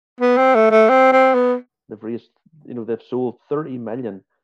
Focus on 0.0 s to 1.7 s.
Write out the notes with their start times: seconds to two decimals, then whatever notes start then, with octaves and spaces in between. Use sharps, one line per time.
0.20 B3
0.37 C4
0.55 A3
0.71 A3
0.89 C4
1.12 C4
1.34 B3